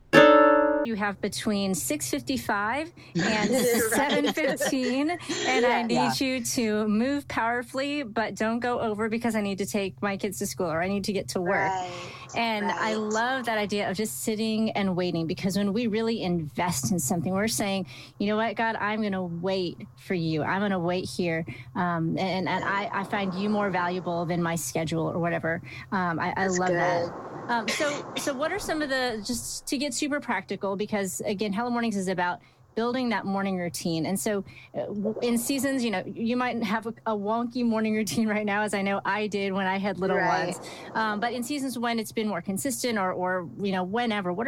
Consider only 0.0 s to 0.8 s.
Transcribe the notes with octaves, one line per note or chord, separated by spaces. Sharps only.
D4 D#4 A4 C#5